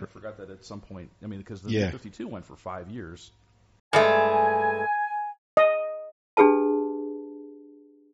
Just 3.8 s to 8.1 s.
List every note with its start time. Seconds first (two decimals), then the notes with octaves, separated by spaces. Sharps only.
3.93 G2 G#3 A3 G#5
5.57 D#5
6.37 D4 G4 G#4 B4 A5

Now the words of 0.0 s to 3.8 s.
I forgot that at some point. I mean, because the Yeah. New 52 went for five years.